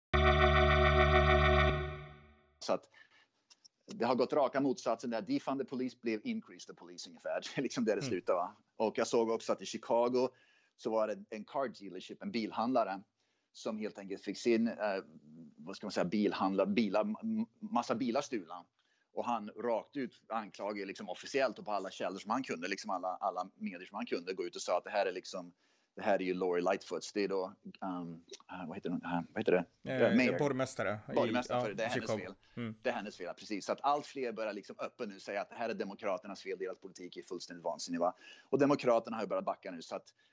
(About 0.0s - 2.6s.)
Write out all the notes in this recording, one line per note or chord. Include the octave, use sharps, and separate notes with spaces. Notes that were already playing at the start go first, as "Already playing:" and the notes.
D2 F#4 D#5 E5 F#5 D6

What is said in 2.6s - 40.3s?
Så att det har gått raka motsatsen där defund the police blev increase the police ungefär. Det är liksom där det mm. slutar. Va? Och jag såg också att i Chicago så var det en car dealership, en bilhandlare som helt enkelt fick sin, eh, vad ska man säga, bilhandlar, bilar, massa bilar stulna. Och han rakt ut anklagade liksom officiellt och på alla källor som han kunde, liksom alla, alla medier som han kunde, gå ut och sa att det här är liksom det här är ju Laurie Lightfoots, det är då, um, vad heter, uh, vad heter det? Eh, Mayor. Borgmästare. Borgmästare, ja, det är hennes Chicago. fel. Mm. Det är hennes fel, precis. Så att allt fler börjar liksom öppet nu säga att det här är Demokraternas fel, deras politik är fullständigt vansinnig. Va? Och Demokraterna har ju börjat backa nu. Så att